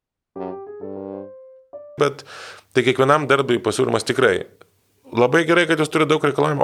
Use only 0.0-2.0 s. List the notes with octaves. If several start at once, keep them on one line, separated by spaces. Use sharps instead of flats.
F#2 G4
G4
G#4
G2 A4
A#4
C5
D5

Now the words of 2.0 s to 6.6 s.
bet tai kiekvienam darbui pasiūlymas tikrai labai gerai, kad jūs turite daug reikalavimų.